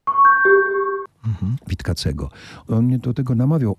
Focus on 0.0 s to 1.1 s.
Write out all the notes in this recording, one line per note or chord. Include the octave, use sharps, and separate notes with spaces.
C#6
G6
G4